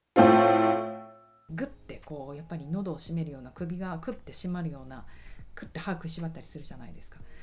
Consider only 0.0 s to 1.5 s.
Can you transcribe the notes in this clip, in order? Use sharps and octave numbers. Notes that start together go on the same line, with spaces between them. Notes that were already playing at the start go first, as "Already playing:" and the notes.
A2 A3 C4 F4